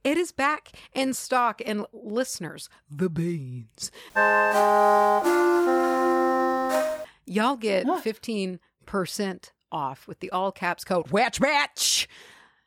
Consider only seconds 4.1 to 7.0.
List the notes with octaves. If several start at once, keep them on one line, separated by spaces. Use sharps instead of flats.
G#3 C5 A5
G#3 G5
D4 F4
C4
D#5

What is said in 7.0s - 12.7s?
y'all get Ah. 15% off with the all caps code WETCH BATCH